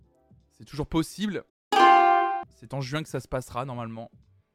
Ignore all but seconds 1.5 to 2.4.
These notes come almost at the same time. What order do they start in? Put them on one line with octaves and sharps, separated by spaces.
G#4 G4 F4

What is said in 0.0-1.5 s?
C'est toujours possible.